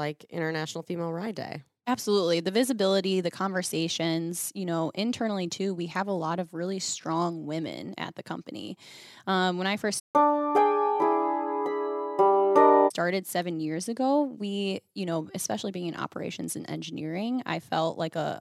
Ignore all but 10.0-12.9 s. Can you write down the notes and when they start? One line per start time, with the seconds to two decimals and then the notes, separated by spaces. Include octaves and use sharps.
10.15 D4
10.55 G#4 G5 G#5
11.00 E4 G#4
11.66 B5
12.19 G3
12.56 D4 A#4 D#5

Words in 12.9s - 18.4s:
started seven years ago, we, you know, especially being in operations and engineering, I felt like a,